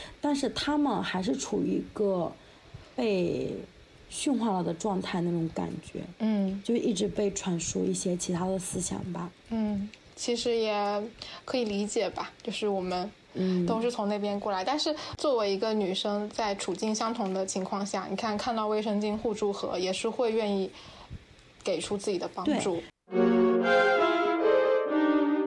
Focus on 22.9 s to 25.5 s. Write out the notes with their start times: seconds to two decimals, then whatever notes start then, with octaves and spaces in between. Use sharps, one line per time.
23.11 F#3 A#3 F#4 G4 C#5
23.60 G#4 C5 F5 G5
23.98 E4 F4 G#4 E5 F5
24.39 G#4 A4 C5 D5 D#5
24.88 D4 D#4 G4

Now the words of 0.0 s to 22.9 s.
但是他们还是处于一个被驯化了的状态那种感觉。嗯，就一直被传输一些其他的思想吧。嗯，其实也可以理解吧，就是我们。嗯，都是从那边过来，但是作为一个女生，在处境相同的情况下，你看看到卫生巾互助盒，也是会愿意给出自己的帮助。